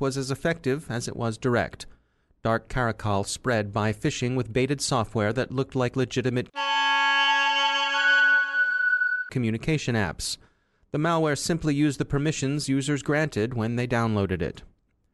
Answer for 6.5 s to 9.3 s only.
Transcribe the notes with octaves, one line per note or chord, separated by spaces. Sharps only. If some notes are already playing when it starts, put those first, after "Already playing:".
C#4 A5
F#6